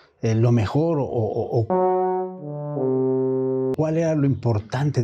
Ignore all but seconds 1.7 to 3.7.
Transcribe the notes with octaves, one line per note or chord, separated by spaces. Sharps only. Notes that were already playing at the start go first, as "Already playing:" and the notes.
Already playing: F#3
D3
C3